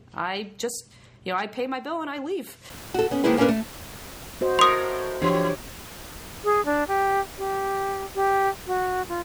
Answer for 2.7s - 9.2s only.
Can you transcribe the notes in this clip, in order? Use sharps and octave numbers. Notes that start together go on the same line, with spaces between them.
F#4 A4
B3 C#4
D#3 G#3 A#3 C4 E4 B4
A#3 C#4 D4 G#4 A#4 B4
A3
F#4 C5 D#5
A2 A#4 C6 D#6
E3 D4 G4 C#5
G#4
D4
G4
G4
G4
F#4
F4